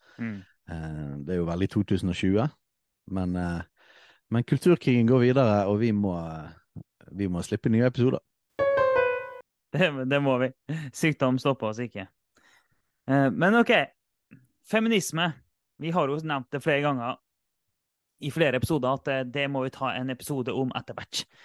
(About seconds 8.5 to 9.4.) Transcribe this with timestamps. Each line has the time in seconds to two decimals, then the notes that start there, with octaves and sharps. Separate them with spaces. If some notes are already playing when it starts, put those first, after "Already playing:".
8.59 C#5
8.77 C5
8.96 B4